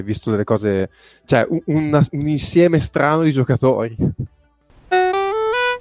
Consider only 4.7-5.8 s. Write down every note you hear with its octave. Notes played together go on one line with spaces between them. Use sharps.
F#4
G4
A4
B4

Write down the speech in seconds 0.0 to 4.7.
visto delle cose, cioè, un, una- un insieme strano di giocatori.